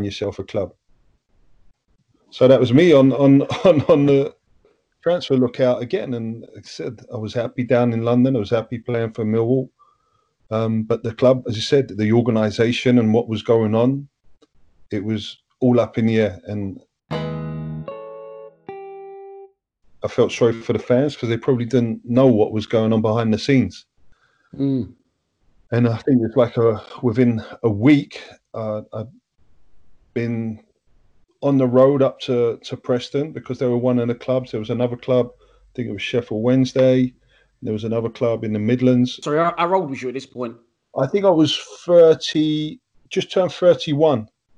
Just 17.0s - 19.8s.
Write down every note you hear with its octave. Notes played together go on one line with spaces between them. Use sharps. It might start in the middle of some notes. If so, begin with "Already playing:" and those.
D#2 E3 G#3 B4
A4 C#5
G4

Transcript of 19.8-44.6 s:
I felt sorry for the fans because they probably didn't know what was going on behind the scenes. Mm and I think it's like a within a week, uh, I've been on the road up to, to Preston because there were one of the clubs. There was another club, I think it was Sheffield Wednesday. There was another club in the Midlands. Sorry, how old was you at this point? I think I was 30, just turned 31.